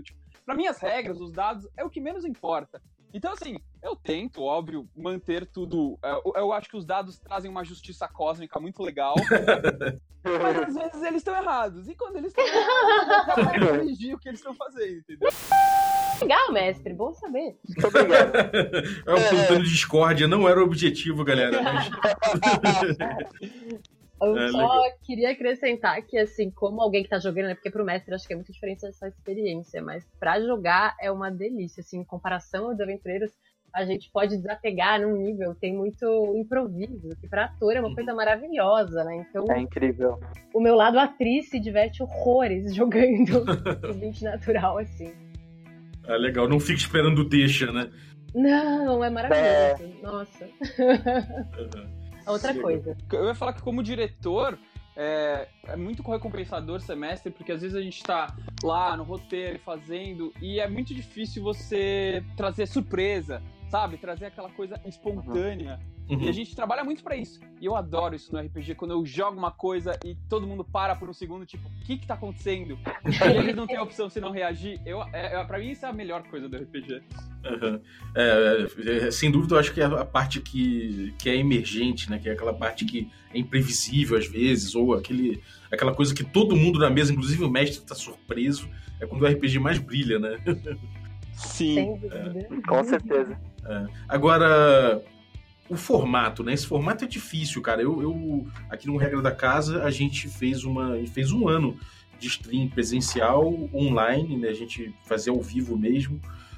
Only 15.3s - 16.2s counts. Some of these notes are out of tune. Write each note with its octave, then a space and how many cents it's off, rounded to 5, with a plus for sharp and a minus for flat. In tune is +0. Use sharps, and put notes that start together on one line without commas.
G5 +0